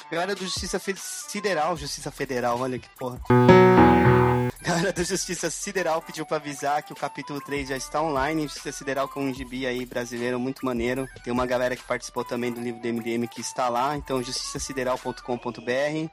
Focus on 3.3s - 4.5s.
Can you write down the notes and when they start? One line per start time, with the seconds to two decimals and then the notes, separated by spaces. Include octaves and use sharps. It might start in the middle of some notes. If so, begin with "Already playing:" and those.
Already playing: B2
3.49 F#3
3.77 E2
4.05 B2